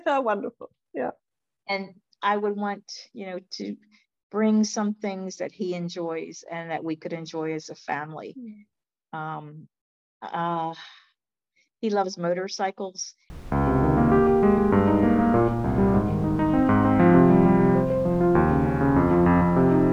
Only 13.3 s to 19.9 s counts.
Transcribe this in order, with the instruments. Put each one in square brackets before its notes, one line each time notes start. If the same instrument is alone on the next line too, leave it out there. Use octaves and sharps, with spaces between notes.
[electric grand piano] C#2
C3
D#3
A#3
G4
G4
G#3
G#3
G2
D#4
A#3
A#3
A#2
A#2
C2
G3
G#2
D#3
D#4
D#4
C4
G#2
C4
F3
C3
G3
G3
C3
C5
C5
F3
F4
D#2
C#3
C#4
C#3
F2
F3
F2
F2
C3
D#4